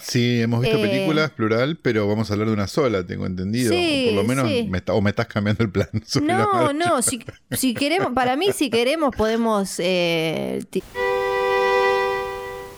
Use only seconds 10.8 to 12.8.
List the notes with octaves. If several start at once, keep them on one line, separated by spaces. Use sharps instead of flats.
G4 B4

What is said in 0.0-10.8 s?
Sí, hemos visto Eh, películas, plural, pero vamos a hablar de una sola, tengo entendido. Sí, o por lo menos sí. me está- o me estás cambiando el plan. No, no, si, si queremos, para mí si queremos podemos eh,